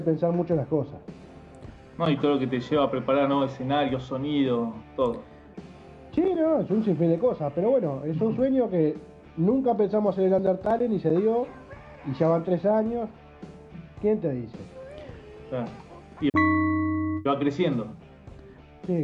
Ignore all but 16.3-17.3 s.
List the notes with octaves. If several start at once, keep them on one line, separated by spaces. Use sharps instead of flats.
F#2 D#4 C#6 B6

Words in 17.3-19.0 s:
va creciendo. Sí,